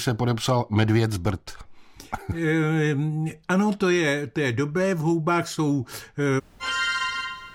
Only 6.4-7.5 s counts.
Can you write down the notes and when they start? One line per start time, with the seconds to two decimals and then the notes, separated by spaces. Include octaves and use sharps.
6.63 C6 F6 G6 A#6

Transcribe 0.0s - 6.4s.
se podepsal Medvěd z Brd. Eh, ano, to je, to je dobré, v houbách jsou eh,